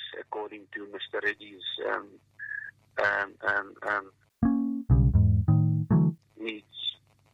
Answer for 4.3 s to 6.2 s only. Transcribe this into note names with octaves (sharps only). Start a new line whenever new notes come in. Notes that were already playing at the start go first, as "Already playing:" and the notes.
A#3 C#4
B1 C#3 G3
E2 G#2
A2 D#3
D3 E3 F#3 A3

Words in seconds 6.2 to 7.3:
needs.